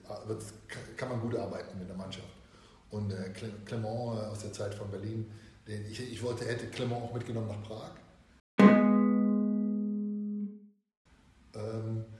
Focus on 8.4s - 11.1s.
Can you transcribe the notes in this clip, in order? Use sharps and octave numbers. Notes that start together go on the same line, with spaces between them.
G#3 B3